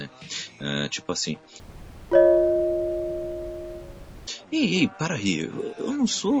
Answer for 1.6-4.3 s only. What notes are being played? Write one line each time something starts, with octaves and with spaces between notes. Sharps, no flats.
F4 C#5 D#5